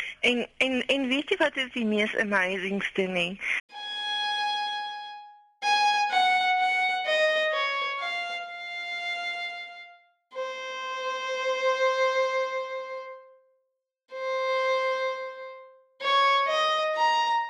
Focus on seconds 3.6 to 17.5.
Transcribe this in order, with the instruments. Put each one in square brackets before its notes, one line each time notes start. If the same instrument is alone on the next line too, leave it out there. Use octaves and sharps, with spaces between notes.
[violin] G#5
G#5
F#5
F#5
D#5
C#5
F5
F5
C5
C5
C#5
D#5
A#5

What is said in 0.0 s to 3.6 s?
En en en weet jy wat is die mees amazingste nie?